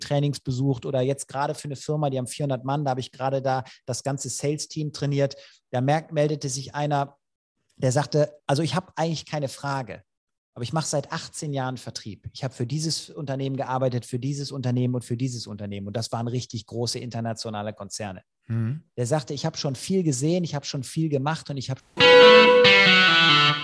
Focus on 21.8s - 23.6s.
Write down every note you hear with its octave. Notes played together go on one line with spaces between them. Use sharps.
C#4 B4
A3
G3
F#3
E3
D3